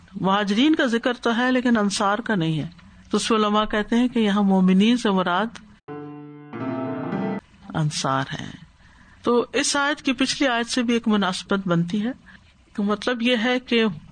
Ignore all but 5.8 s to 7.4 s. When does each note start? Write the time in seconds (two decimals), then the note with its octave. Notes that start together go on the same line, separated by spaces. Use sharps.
5.88 D3
6.53 A#2
6.60 C3
6.68 A#2
6.77 C3
6.86 D3
6.95 D#3
7.03 F3
7.12 G3
7.22 A3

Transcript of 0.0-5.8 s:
مہاجرین کا ذکر تو ہے لیکن انصار کا نہیں ہے۔ تو اس علماء کہتے ہیں کہ یہاں مومنین سے مراد